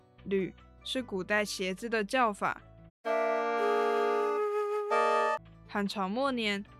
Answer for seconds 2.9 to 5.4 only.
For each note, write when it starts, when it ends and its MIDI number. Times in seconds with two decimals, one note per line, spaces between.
3.06 4.42 58
3.06 4.37 62
3.06 3.38 76
3.59 5.25 68
4.91 5.33 58
4.91 5.35 74
4.91 5.35 75
4.91 5.35 81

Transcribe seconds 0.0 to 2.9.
履是古代鞋子的叫法。